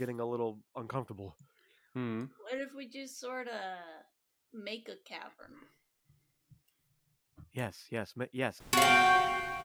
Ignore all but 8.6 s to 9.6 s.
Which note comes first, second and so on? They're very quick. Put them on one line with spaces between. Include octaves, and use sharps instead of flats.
F#4 F5 G5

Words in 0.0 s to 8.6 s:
getting a little uncomfortable. Hmm. What if we just sort of make a cavern Yes, yes, ma- yes.